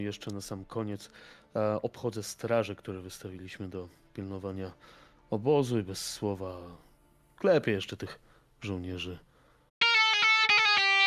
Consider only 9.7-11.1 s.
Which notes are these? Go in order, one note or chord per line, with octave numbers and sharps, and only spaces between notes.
A#4
A4
G#4
A4
G#4
A4
G#4
G4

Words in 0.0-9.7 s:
jeszcze na sam koniec e, obchodzę straże, które wystawiliśmy do pilnowania obozu i bez słowa klepię jeszcze tych żołnierzy.